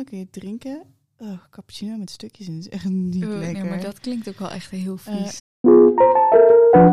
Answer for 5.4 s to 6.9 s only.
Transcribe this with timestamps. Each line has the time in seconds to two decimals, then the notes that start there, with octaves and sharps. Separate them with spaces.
5.64 B3 F4 G#4
5.98 C5 A#5
6.15 A5
6.32 A4 A#4 E5
6.50 A#4
6.73 F3 D4 B4 F#5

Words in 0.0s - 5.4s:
Dan kun je het drinken. Oh, cappuccino met stukjes in is echt niet Oeh, lekker. nee, maar dat klinkt ook wel echt heel Eh, vies.